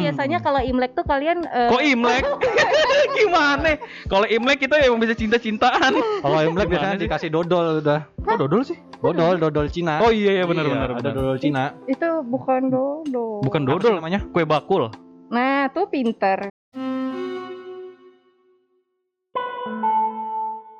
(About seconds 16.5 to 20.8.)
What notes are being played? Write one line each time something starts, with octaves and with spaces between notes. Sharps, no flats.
C4
F#4
B4
A3
A4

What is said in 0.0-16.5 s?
biasanya kalau Imlek tuh kalian eh, Kok Imlek? Gimana? Kalau Imlek kita emang bisa cinta-cintaan. Kalau Imlek Gimana biasanya sih? dikasih dodol udah. Kok dodol sih? Dodol, dodol Cina. Oh iya iya benar Iya, benar Ada benar. dodol Cina. itu bukan dodo. Bukan dodol namanya? Kue bakul. Nah, tuh pinter.